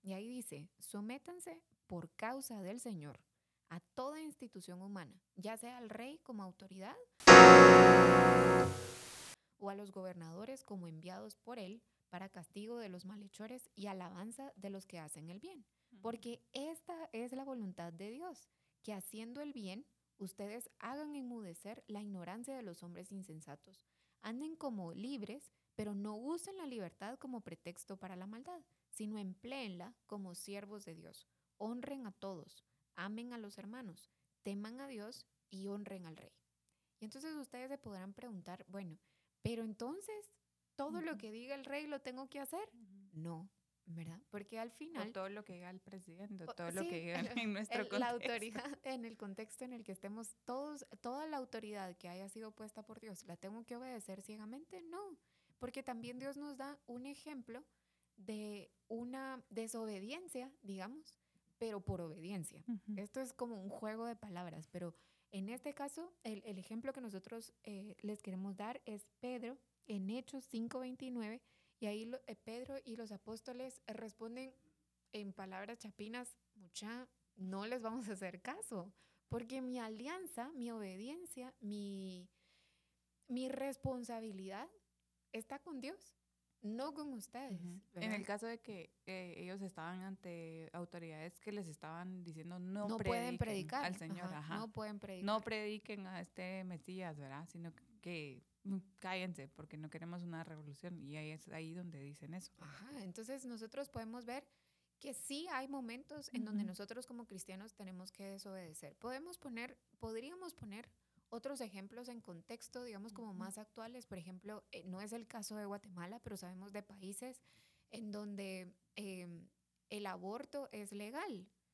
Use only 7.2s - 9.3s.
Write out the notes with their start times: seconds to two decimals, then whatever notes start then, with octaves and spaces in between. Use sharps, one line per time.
7.28 B1 F3 F#3 A#3 C#4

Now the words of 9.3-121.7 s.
o a los gobernadores como enviados por él para castigo de los malhechores y alabanza de los que hacen el bien. Porque esta es la voluntad de Dios, que haciendo el bien, ustedes hagan enmudecer la ignorancia de los hombres insensatos. Anden como libres, pero no usen la libertad como pretexto para la maldad, sino empleenla como siervos de Dios. Honren a todos, amen a los hermanos, teman a Dios y honren al rey. Y entonces ustedes se podrán preguntar, bueno, pero entonces, ¿todo lo que diga el rey lo tengo que hacer? No, ¿verdad? Porque al final... todo lo que diga el presidente, todo lo que diga en nuestro contexto. La autoridad, en el contexto en el que estemos todos, toda la autoridad que haya sido puesta por Dios, ¿la tengo que obedecer ciegamente? No, porque también Dios nos da un ejemplo de una desobediencia, digamos, pero por obediencia. Esto es como un juego de palabras, pero en este caso, el, el ejemplo que nosotros eh, les queremos dar es Pedro en Hechos 5:29 y ahí eh, Pedro y los apóstoles responden en palabras chapinas, mucha, no les vamos a hacer caso, porque mi alianza, mi obediencia, mi, mi responsabilidad está con Dios, no con ustedes. En el caso de que eh, ellos estaban ante autoridades que les estaban diciendo no, pueden predicar al Señor, no pueden predicar. No prediquen a este Mesías, ¿verdad? Sino que cállense porque no queremos una revolución y ahí es ahí donde dicen eso. Ajá, entonces nosotros podemos ver que sí hay momentos en donde nosotros como cristianos tenemos que desobedecer. Podemos poner, podríamos poner otros ejemplos en contexto, digamos, como más actuales. Por ejemplo, eh, no es el caso de Guatemala, pero sabemos de países en donde em, el aborto es legal.